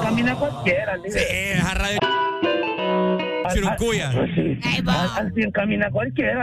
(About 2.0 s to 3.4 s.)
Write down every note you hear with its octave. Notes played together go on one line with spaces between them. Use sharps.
E4 G4 B5 F#6
E4 F4 B4 C5 D5
A4 A5
F#3 D#4 B4 D#5 B5
D#4 B4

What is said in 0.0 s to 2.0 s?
camina cualquiera, líder. Sí, de Al-